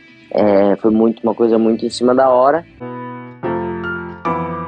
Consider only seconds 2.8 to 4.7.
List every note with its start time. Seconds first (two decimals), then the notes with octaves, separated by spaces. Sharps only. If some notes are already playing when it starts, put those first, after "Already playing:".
Already playing: B2 B3 E4
3.43 F2 C3 F3 A3
3.84 F6
4.25 F2 E3 B3 E4 D6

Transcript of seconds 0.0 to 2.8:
É, foi muito uma coisa muito em cima da hora.